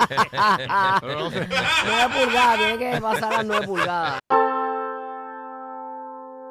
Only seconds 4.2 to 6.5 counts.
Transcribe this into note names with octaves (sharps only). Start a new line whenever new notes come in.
C4 A4 A5